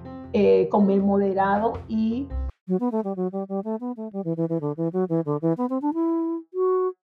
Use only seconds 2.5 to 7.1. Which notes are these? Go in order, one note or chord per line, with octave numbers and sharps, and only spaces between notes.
F#3
B3
A3
G3
F#3
G3
G3
A3
B3
A3
G3
E3
E3
E3
D3
E3
F#3
E3
D3
E3
B3
C4
D4
E4
F#4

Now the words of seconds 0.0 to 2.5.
eh, comer moderado y